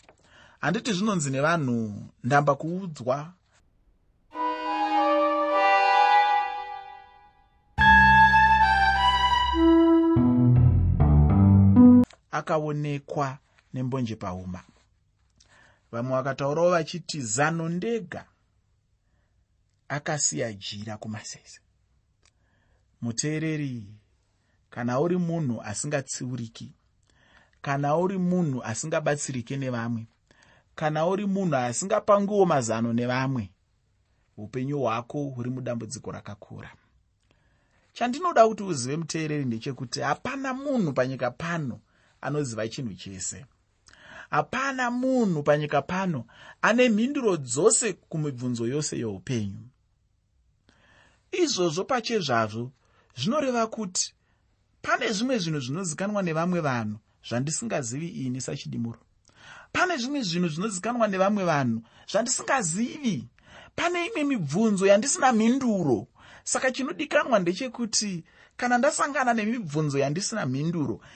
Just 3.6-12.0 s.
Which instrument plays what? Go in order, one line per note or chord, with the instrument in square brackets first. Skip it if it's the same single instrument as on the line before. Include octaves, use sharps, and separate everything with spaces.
[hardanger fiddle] D#4 [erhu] B4
[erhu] G#5
D5
[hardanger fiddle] G4 B4
[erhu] G#5
[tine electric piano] C2 G#6 [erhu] A5
[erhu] G5
B5
[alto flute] E4
[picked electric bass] B2
F1
D2
G2
B3